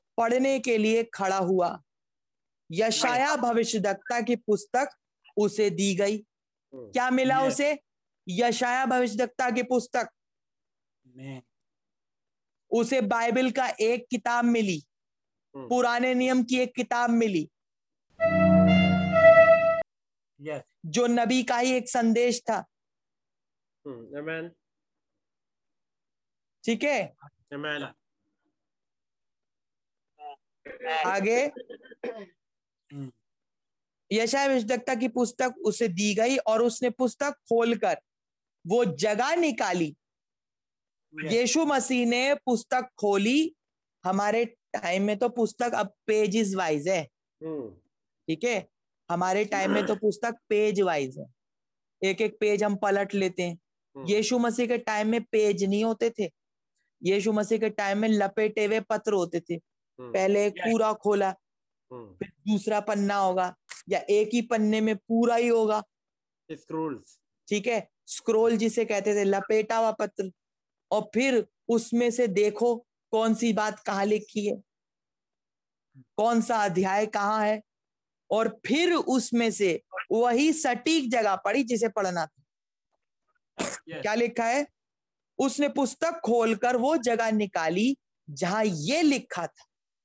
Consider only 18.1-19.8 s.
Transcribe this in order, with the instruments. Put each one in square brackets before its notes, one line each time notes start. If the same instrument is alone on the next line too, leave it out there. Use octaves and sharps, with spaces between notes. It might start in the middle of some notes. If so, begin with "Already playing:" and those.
[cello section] F#2 D#3 F#3 E5
F5
E5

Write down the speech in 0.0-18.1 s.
पढ़ने के लिए खड़ा हुआ। यशाया भविष्यवक्ता की पुस्तक उसे दी गई। हम्म, क्या मिला उसे? यशाया भविष्यवक्ता की पुस्तक। उसे बाइबल का एक किताब मिली। हम्म, पुराने नियम की एक किताब मिली।